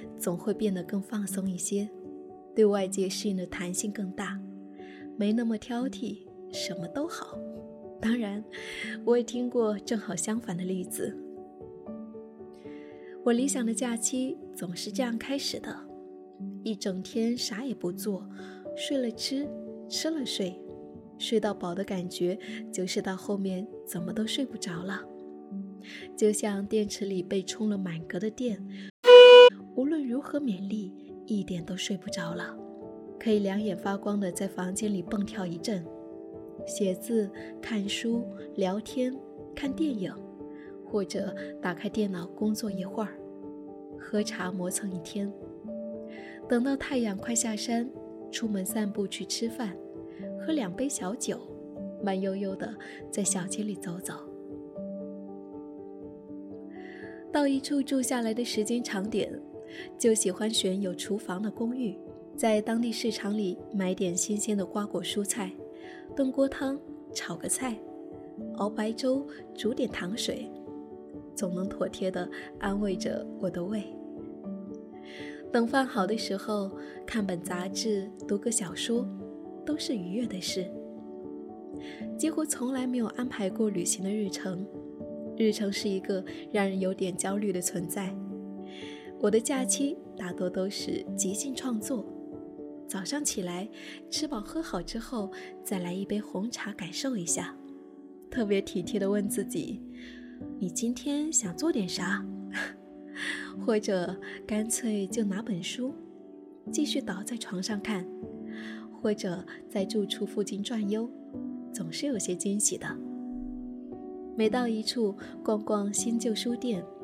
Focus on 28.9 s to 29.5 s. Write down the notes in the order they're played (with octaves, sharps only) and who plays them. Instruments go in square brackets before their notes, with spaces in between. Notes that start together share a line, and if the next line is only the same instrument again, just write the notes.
[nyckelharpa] B4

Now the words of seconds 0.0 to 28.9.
总会变得更放松一些，对外界适应的弹性更大，没那么挑剔。什么都好，当然，我也听过正好相反的例子。我理想的假期总是这样开始的：一整天啥也不做，睡了吃，吃了睡，睡到饱的感觉就是到后面怎么都睡不着了，就像电池里被充了满格的电，